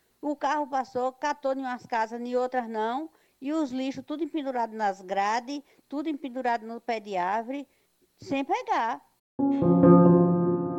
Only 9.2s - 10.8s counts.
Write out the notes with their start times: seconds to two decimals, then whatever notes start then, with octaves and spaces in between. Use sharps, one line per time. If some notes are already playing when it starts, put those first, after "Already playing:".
9.39 C#4
9.62 F3
9.83 F3
10.05 F3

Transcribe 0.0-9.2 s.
O carro passou, catou em umas casas, em outras não, e os lixos tudo empendurado nas grades, tudo empendurado no pé de árvore, sem pegar.